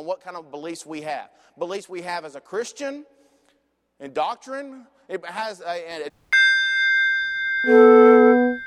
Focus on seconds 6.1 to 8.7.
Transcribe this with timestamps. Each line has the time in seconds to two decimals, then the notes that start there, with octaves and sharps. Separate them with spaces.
6.33 G6 C7
7.67 B3 A4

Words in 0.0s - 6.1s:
what kind of beliefs we have. Beliefs we have as a Christian, in doctrine, it has a, a,